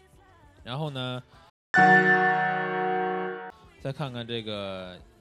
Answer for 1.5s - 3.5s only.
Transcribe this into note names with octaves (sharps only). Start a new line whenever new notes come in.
D#3 F#3 F#5 F#6 A6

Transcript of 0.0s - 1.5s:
然后呢，